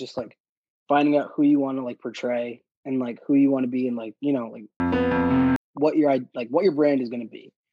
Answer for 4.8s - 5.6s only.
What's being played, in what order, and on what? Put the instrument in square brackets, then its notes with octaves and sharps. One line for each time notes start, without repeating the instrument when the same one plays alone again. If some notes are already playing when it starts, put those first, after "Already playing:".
Already playing: [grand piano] F2
B3
F2
C3